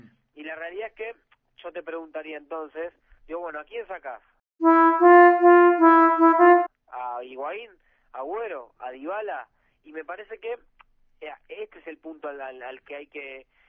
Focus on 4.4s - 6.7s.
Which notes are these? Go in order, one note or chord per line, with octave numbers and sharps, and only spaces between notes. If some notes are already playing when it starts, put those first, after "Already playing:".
E4
F4
F4
E4
E4
F4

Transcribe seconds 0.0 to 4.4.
Y la realidad es que yo te preguntaría entonces, digo, bueno, ¿a quién sacás?